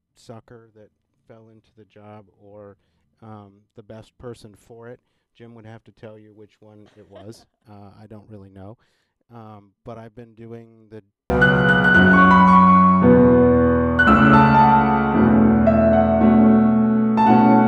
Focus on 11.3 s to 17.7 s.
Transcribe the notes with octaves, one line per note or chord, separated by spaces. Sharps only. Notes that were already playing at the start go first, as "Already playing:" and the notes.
Already playing: C#2 B2 F#3 B3
F#6
F#6
F#6
F#2 F#3 C#4 F#6
C#6
B5
C#6
E2 B2 B3
F#6
C#2 C#3 A3 C#4 E6
A5
A5
F#5
E2 B2 A3 C#4
E5
F#5
B2 A3 C#4
A5
B2 A3 C#4 F#5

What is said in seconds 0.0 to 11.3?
sucker that fell into the job or um, the best person for it. Jim would have to tell you which one it was. uh, I don't really know. Um, but I've been doing the